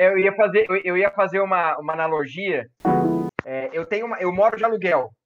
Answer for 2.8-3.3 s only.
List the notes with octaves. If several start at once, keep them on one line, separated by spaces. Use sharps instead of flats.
D3 F3 G#3 B3 F#4
E4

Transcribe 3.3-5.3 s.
É, eu tenho uma, eu moro de aluguel.